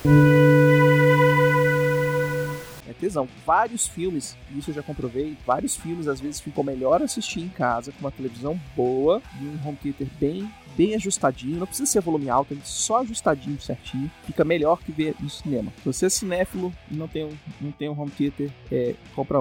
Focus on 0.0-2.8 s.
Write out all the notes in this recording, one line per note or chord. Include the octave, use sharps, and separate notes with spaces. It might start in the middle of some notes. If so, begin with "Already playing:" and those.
D3 B4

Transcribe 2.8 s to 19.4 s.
É tesão. Vários filmes, isso eu já comprovei, vários filmes às vezes ficam melhor assistir em casa com uma televisão boa e um home theater bem bem ajustadinho, não precisa ser volume alto, ele só ajustadinho certinho, fica melhor que ver no cinema. Se você é cinéfilo e não tem um, não tem um home theater, é, compra